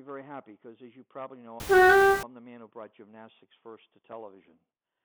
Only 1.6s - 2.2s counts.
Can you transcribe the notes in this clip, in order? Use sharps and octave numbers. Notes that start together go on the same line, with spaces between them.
G4
F#4
G4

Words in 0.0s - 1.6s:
very happy because, as you probably know,